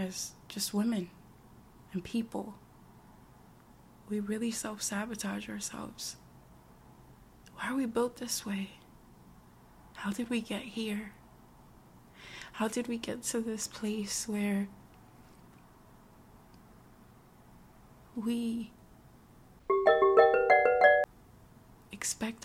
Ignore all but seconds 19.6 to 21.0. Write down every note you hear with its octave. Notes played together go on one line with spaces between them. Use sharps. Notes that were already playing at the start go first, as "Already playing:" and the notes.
G4
A#4 D#5 G5
G4
A#4 D#5 G5
B4
D5 F#5
B4
D5 F#5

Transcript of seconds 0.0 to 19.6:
as just women and people, we really self sabotage ourselves. Why are we built this way? How did we get here? How did we get to this place where we